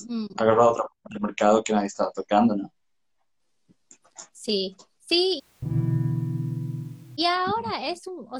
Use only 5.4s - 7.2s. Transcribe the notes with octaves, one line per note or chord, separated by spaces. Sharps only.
B2 D3 E3